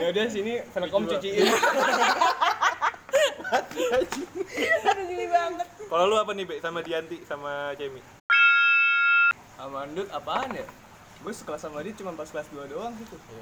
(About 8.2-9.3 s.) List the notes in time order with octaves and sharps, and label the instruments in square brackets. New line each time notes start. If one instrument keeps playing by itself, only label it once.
[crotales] F6 G#6 C#7 E7